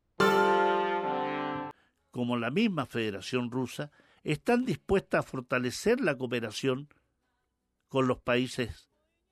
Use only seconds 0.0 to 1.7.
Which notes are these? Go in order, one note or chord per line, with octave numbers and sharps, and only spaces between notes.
F3 G3 A4 D5 C6 F6
D3 C4